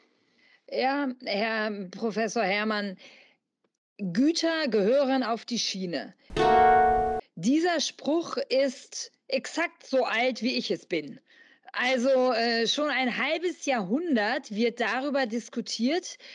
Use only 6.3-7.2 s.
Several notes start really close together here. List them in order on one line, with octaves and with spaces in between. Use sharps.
A3 F#4 A#3